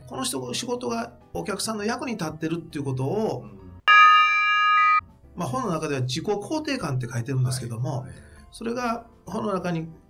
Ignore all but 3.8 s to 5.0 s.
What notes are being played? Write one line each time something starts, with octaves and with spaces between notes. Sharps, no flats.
D#6 G#6 A6 D7 F7
B6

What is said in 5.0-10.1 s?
まあ本の中では自己肯定感って書いてるんですけども、はいそれが本の中に